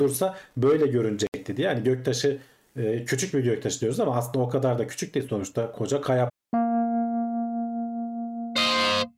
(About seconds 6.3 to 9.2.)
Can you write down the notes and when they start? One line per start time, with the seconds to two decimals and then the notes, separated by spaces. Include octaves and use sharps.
6.53 A#3 F5
8.56 C5 D#5